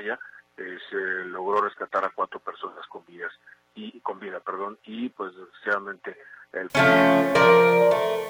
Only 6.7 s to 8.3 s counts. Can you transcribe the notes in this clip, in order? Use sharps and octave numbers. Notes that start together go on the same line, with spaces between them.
F3 A3 C#4
F3 A#4 D5
A3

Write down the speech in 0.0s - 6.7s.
allá, eh, se logró rescatar a cuatro personas con vidas y con vida, perdón, y pues desgraciadamente el